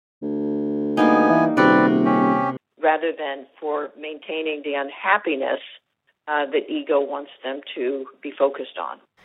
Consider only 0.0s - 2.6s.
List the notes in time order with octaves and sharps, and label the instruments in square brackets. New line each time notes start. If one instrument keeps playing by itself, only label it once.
[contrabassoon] D2
[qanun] G3 A#3 D#4 [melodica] B3 G#5
[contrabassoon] E3
[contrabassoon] D#1 [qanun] C3 F#4 [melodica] C4 B4 D5
[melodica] C#4 G4